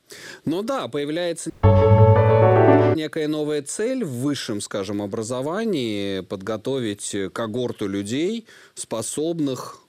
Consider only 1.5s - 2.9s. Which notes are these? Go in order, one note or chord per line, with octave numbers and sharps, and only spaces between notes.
G2 A4 C#5
A4 C#5
A2
A4 C#5
B4 D5
A4 C#5
F#4 A4
E4 G4
D4 F#4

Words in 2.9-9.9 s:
некая новая цель в высшем, скажем, образовании подготовить когорту людей, способных